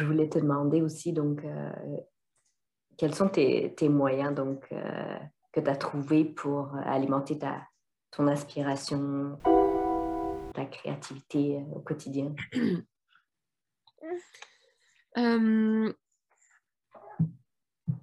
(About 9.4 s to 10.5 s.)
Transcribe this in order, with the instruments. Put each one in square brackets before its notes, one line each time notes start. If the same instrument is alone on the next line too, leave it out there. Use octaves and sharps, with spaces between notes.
[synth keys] E4 G4 B4 F5 F#5 B5